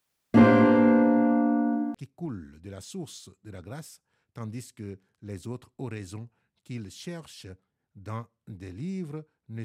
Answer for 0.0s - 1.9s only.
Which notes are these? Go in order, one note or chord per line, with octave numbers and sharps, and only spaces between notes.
A#3 B3 D4 G4 C5